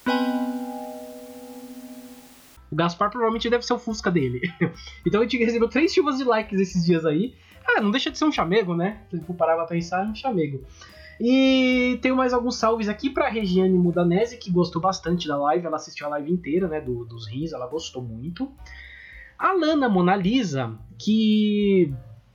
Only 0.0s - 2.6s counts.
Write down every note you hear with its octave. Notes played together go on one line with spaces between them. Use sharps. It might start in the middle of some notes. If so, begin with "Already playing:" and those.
B3 C4 B4 D#5 G5 G#5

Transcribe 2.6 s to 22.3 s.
O Gaspar provavelmente deve ser o Fusca dele. então a gente recebeu três chuvas de likes esses dias aí. Ah, não deixa de ser um chamego, né? Se for parar pra pensar, é um chamego. E tenho mais alguns salves aqui para Regiane Mudanese, que gostou bastante da live. Ela assistiu a live inteira, né? Do, dos rins, ela gostou muito. A Lana Mona Lisa, que,